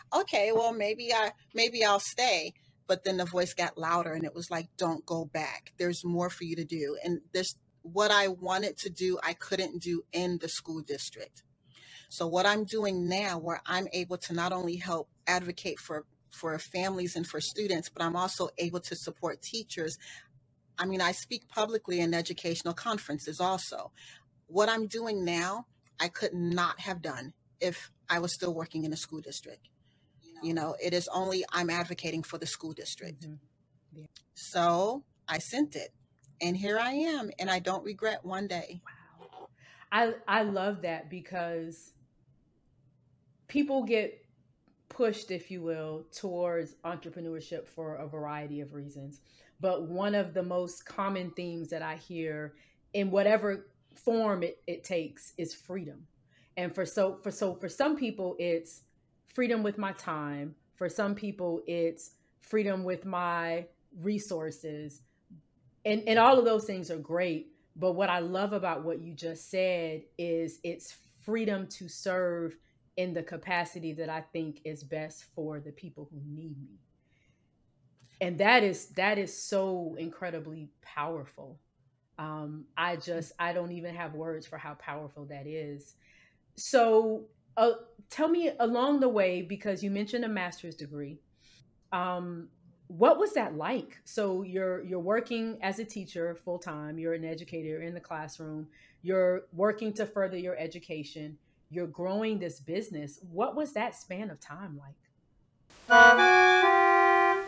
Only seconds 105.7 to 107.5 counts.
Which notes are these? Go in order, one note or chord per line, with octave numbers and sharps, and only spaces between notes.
A#3 B3 B4 F#6
F#4 G#5 D6
F4 G4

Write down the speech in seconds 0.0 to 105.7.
okay, well, maybe I, maybe I'll stay. But then the voice got louder and it was like, don't go back. There's more for you to do. And this, what I wanted to do, I couldn't do in the school district. So what I'm doing now, where I'm able to not only help advocate for for families and for students, but I'm also able to support teachers. I mean, I speak publicly in educational conferences also what I'm doing now, I could not have done if I was still working in a school district. You know, it is only I'm advocating for the school district. Mm-hmm. Yeah. So I sent it, and here I am, and I don't regret one day. Wow, I I love that because people get pushed, if you will, towards entrepreneurship for a variety of reasons. But one of the most common themes that I hear in whatever form it, it takes is freedom. And for so for so for some people it's freedom with my time. For some people it's freedom with my resources. And and all of those things are great. But what I love about what you just said is it's freedom to serve in the capacity that I think is best for the people who need me. And that is that is so incredibly powerful um, I just I don't even have words for how powerful that is. So uh, tell me along the way because you mentioned a master's degree. Um, what was that like? So you're you're working as a teacher full time. You're an educator in the classroom. You're working to further your education. You're growing this business. What was that span of time like?